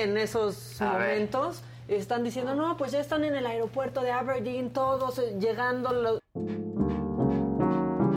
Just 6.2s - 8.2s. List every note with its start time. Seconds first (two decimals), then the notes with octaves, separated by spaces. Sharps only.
6.35 G#2 F3 A3
6.76 D#2 D3 G3
7.18 C#2 C#3 F#3 A#3
7.58 D#3 F#3 A#3 C#4
8.00 C#3 E3 G3